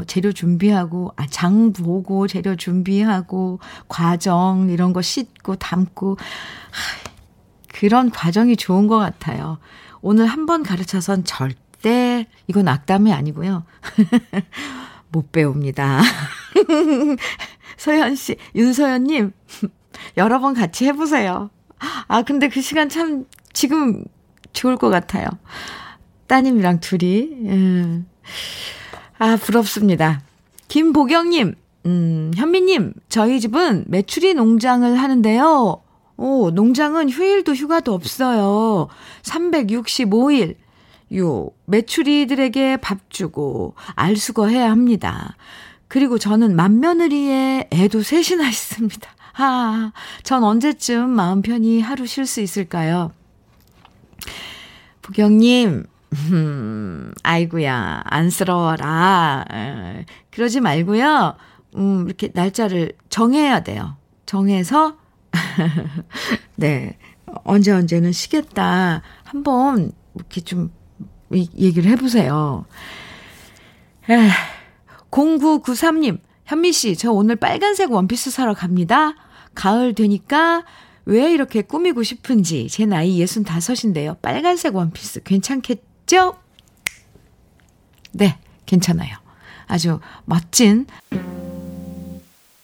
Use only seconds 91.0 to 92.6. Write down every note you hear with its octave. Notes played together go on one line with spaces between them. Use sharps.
E2 F3 G3 C4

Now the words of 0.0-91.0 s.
재료 준비하고 아, 장 보고 재료 준비하고 과정 이런 거 씻고 담고 하, 그런 과정이 좋은 것 같아요. 오늘 한번 가르쳐선 절대 이건 악담이 아니고요. 못 배웁니다. 서현 씨, 윤서연 님 여러 번 같이 해 보세요. 아, 근데 그 시간 참 지금 좋을 것 같아요. 따님이랑 둘이. 음. 아, 부럽습니다. 김보경님, 음, 현미님, 저희 집은 메추리 농장을 하는데요. 오, 농장은 휴일도 휴가도 없어요. 365일. 요, 메추리들에게 밥 주고, 알수거 해야 합니다. 그리고 저는 맏며느리의 애도 셋이나 있습니다. 아, 전 언제쯤 마음 편히 하루 쉴수 있을까요? 부경님, 음, 아이구야, 안쓰러워라. 에, 그러지 말고요. 음, 이렇게 날짜를 정해야 돼요. 정해서, 네, 언제 언제는 쉬겠다. 한번 이렇게 좀 얘기를 해보세요. 에, 0993님, 현미 씨, 저 오늘 빨간색 원피스 사러 갑니다. 가을 되니까 왜 이렇게 꾸미고 싶은지 제 나이 65인데요. 빨간색 원피스 괜찮겠죠? 네, 괜찮아요. 아주 멋진,